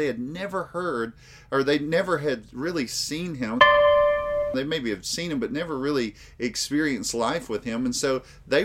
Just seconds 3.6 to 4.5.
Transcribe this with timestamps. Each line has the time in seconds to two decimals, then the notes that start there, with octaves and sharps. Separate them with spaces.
3.61 D5 C6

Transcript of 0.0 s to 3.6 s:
they had never heard or they never had really seen him.